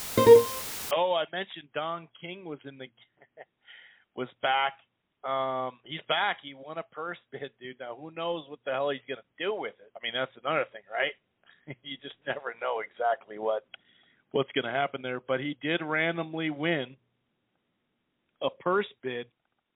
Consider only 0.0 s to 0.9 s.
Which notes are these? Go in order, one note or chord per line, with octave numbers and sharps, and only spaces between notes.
C5
A#4
C5